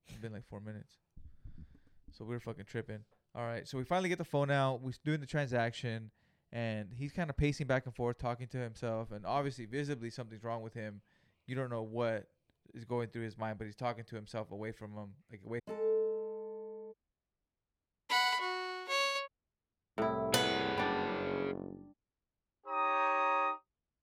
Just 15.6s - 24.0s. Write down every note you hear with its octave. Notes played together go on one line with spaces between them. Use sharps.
G#3 A4 A5
F#5 B5
F#4
C#5
C2 A2 E4
G#4 B4 C#5 F#5
F#1 G3 D4
D#4 G4 C#5 A#5 D#6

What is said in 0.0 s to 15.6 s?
It's been like four minutes. So we were fucking tripping. All right. So we finally get the phone out. We're doing the transaction, and he's kind of pacing back and forth, talking to himself, and obviously, visibly, something's wrong with him. You don't know what is going through his mind, but he's talking to himself away from him, like away